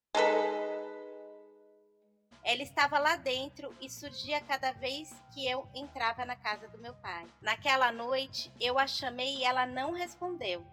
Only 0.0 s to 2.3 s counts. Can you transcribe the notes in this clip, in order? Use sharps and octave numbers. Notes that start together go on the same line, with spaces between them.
G#3 D#4 A4 B4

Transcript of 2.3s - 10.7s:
Ela estava lá dentro e surgia cada vez que eu entrava na casa do meu pai. Naquela noite, eu a chamei e ela não respondeu.